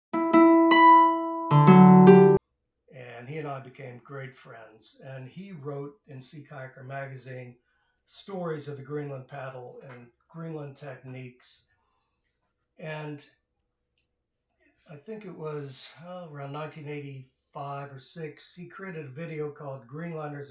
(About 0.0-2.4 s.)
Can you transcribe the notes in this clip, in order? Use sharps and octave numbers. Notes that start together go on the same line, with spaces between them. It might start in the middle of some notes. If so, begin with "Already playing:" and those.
E4
E4
B5
D3
F#3
G4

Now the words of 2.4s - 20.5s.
and he and I became great friends. And he wrote in Sea Kayaker magazine stories of the Greenland paddle and Greenland techniques. And I think it was oh, around 1985 or six, he created a video called Greenlanders